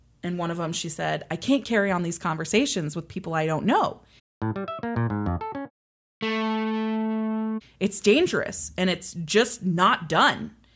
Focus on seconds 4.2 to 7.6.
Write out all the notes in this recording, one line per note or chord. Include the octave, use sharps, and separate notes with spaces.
A2
G3
E5
A#3
A#2
G#2
F2
A4
C#4
A3